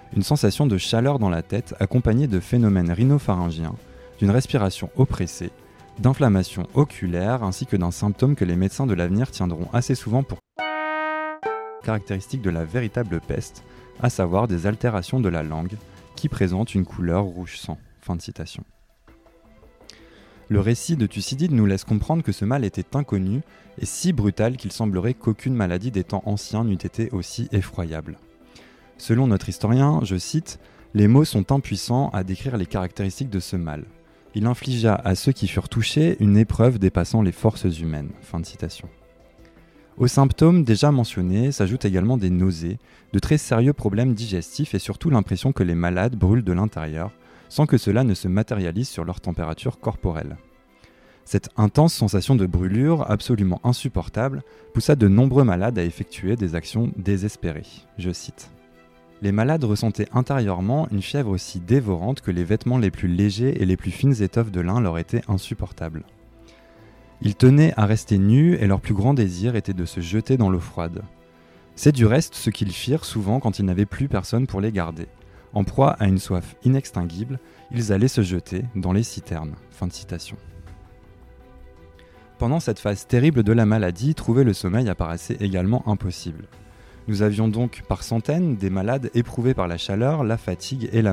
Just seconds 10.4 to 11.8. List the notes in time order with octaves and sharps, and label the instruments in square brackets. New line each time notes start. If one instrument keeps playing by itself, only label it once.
[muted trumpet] D#4 [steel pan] F#5
[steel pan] A4 G5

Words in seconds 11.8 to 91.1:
caractéristique de la véritable peste, à savoir des altérations de la langue qui présentent une couleur rouge sang. Fin de citation. Le récit de Thucydide nous laisse comprendre que ce mal était inconnu et si brutal qu'il semblerait qu'aucune maladie des temps anciens n'eût été aussi effroyable. Selon notre historien, je cite, Les mots sont impuissants à décrire les caractéristiques de ce mal. Il infligea à ceux qui furent touchés une épreuve dépassant les forces humaines. Fin de citation. Aux symptômes déjà mentionnés s'ajoutent également des nausées, de très sérieux problèmes digestifs et surtout l'impression que les malades brûlent de l'intérieur, sans que cela ne se matérialise sur leur température corporelle. Cette intense sensation de brûlure, absolument insupportable, poussa de nombreux malades à effectuer des actions désespérées. Je cite. Les malades ressentaient intérieurement une fièvre aussi dévorante que les vêtements les plus légers et les plus fines étoffes de lin leur étaient insupportables. Ils tenaient à rester nus et leur plus grand désir était de se jeter dans l'eau froide. C'est du reste ce qu'ils firent souvent quand ils n'avaient plus personne pour les garder. En proie à une soif inextinguible, ils allaient se jeter dans les citernes. Pendant cette phase terrible de la maladie, trouver le sommeil apparaissait également impossible. Nous avions donc par centaines des malades éprouvés par la chaleur, la fatigue et la